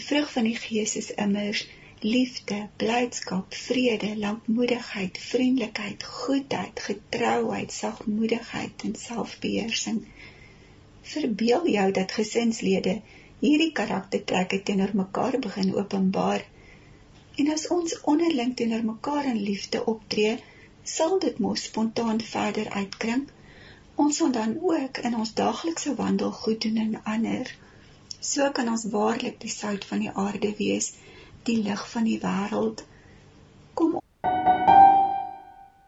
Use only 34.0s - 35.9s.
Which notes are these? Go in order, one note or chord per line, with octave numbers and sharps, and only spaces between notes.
F#5
F#5
G5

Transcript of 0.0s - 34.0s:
vrug van die Gees is immers liefde, blydskap, vrede, lankmoedigheid, vriendelikheid, goedheid, getrouheid, sagmoedigheid en selfbeheersing. Verbeel jou dat gesinslede hierdie karaktertrekke teenoor mekaar begin openbaar. En as ons onderling teenoor mekaar in liefde optree, sal dit mos spontaan verder uitkring. Ons sal dan ook in ons daaglikse wandel goed doen aan ander. So kan ons waarlik die sout van die aarde wees die lig van die wêreld. Kom